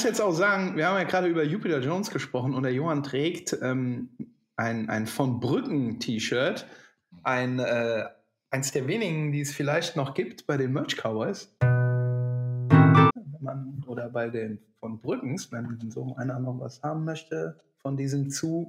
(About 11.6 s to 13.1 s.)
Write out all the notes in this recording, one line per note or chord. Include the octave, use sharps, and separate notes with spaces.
B2
A2 D#3 C4 C#4 E4 F#4
C4 A4 C5 A#5 B5 D6